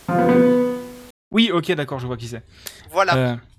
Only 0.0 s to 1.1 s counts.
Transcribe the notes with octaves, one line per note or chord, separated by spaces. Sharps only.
F3
B3
B3